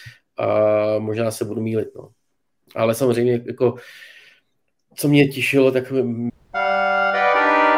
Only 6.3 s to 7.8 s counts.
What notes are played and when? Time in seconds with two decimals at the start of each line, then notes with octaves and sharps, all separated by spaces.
6.54 G3 F5 F#5
7.14 B4 D5 D#5 F#5 G5
7.35 D4 D#4 G4 A#4 B4 D5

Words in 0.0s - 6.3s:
a možná se budu mílit. No. Ale samozřejmě jako co mě těšilo, tak